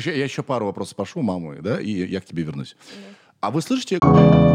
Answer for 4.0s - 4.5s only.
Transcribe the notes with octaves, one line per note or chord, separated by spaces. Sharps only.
E2 C#3 G#3 B3 C#6
D5
D5